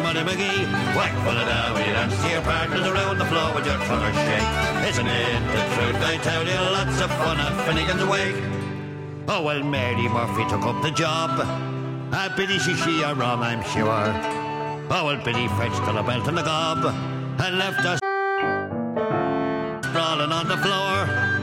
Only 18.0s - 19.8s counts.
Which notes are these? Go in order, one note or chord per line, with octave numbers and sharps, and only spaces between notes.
G4
G1 C#7 F7
A#2 E3
A3 A4 D#5
D#1 A1 F4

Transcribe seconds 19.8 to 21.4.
sprawling on the floor.